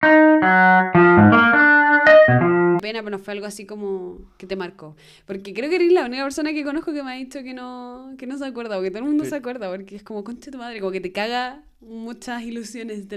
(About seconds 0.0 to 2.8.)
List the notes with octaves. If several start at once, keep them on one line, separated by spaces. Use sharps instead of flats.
D#4
F#3
F3
G#2
A#3
D4
D#5
B2
F3